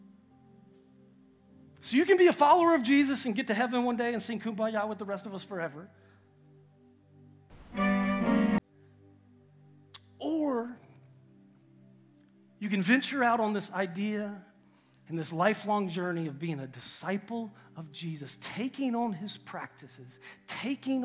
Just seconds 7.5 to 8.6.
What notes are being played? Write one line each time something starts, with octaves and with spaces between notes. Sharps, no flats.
G3 B3 D5
F#3 G#3 A#3 C#4